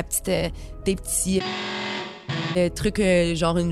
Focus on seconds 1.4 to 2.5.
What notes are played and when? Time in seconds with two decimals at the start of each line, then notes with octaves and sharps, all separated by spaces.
1.41 G#3 F#4
2.29 D2 E3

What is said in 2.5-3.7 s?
euh, trucs, genre une